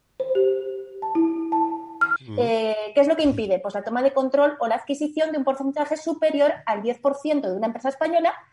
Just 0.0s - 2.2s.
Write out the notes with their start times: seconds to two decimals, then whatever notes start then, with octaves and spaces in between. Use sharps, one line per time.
0.20 C5
0.35 G4
1.02 A5
1.15 E4
1.52 A5
2.01 F6